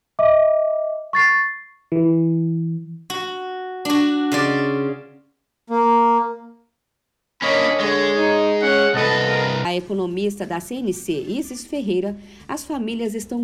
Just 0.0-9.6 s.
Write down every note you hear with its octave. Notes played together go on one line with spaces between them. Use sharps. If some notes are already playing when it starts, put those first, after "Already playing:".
D#5 E5 D6
C#6 A6 C7
E3
F#4
D4 F#4
C#3 F4 D5
A#3
A#3 C#4 D4 C#5 D#5 B5
D3 G#3 C#5
D#4
C#4 F#5
C2 B3 A4 B4 D#5 A5
A#4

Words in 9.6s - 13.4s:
a economista da CNC, Isis Ferreira, as famílias estão